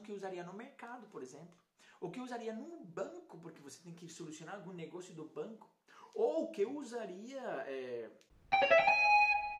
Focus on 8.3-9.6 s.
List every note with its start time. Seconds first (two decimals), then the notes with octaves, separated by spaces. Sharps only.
8.53 G5
8.62 C#5
8.71 E5
8.79 G5
8.88 G#5